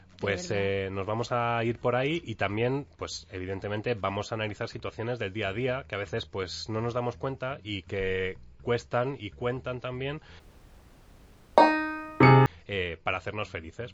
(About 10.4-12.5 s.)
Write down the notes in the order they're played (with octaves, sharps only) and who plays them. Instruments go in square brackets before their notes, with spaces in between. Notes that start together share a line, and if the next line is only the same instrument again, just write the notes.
[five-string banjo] D#4
[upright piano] C3 G#4 C#7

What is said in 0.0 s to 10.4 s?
Pues eh, nos vamos a ir por ahí y también, pues evidentemente, vamos a analizar situaciones del día a día que a veces pues no nos damos cuenta y que cuestan y cuentan también